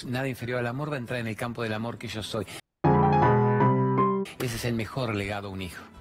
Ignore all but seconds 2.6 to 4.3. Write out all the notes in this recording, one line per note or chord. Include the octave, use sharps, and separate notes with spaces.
F2 D3 G#3 G#5
B5
G5
G#5
B2 G#3 B5
C3 G3 B5
G3 C6